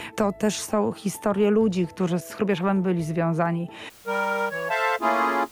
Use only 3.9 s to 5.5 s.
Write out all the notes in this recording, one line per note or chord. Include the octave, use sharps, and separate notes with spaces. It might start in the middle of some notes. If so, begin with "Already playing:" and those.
G3 A#4
E3 C#5
A4 C5 E5 F5 A5
A3 A#3 C#4 E4 F4 G#4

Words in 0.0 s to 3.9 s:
To też są historie ludzi, którzy z Chrubieszowem byli związani.